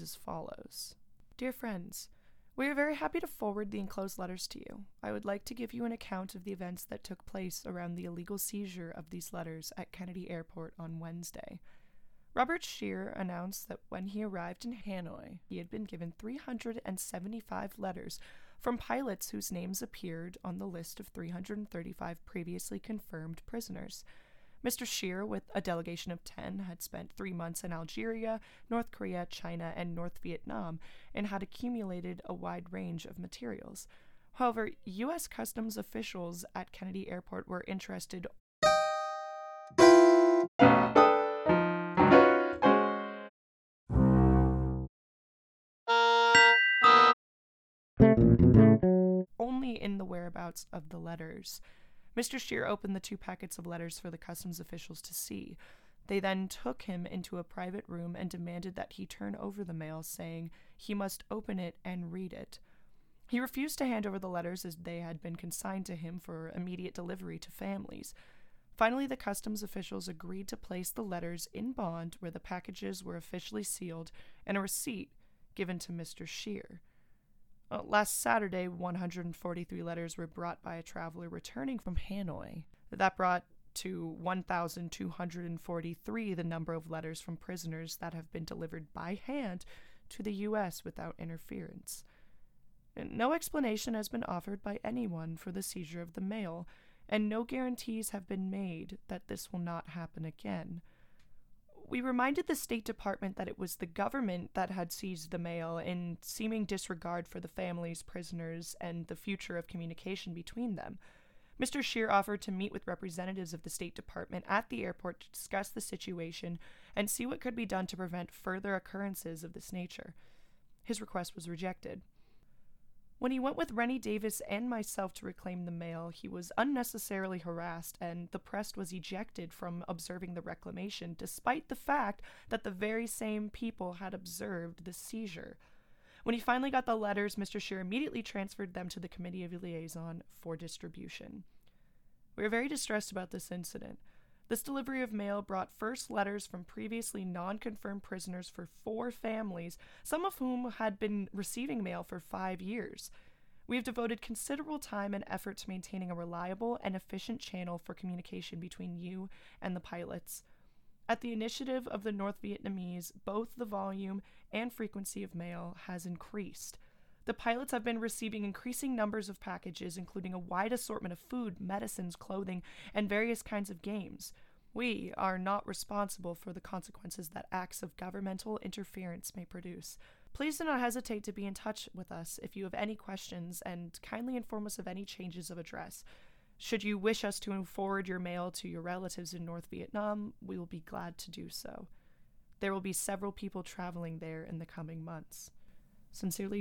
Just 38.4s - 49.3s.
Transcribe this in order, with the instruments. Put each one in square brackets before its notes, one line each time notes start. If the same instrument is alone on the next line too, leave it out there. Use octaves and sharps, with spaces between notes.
[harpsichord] D#5 G5
E4 F4 B4 E5 G5 B5
[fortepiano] A1 B2 C#4 B4 F5
D4 A4 B4 G5 D#6
F3 D#4
C#2 G2 F#3
C#4 D#4 F4 F#4 B4 C#5
G#3 C#4 F#4 C5 G#5
[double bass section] C2
[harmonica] A#4 F5
[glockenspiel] G6 B6 F7
[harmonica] A#3 B3 E6 [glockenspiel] D#6
[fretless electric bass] C3 A3
A1 A#2
F2 B2
A2 C#3 A3
F#3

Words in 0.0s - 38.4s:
as follows Dear friends, we are very happy to forward the enclosed letters to you. I would like to give you an account of the events that took place around the illegal seizure of these letters at Kennedy Airport on Wednesday. Robert Scheer announced that when he arrived in Hanoi, he had been given 375 letters from pilots whose names appeared on the list of 335 previously confirmed prisoners. Mr. Scheer, with a delegation of 10, had spent three months in Algeria, North Korea, China, and North Vietnam and had accumulated a wide range of materials. However, U.S. Customs officials at Kennedy Airport were interested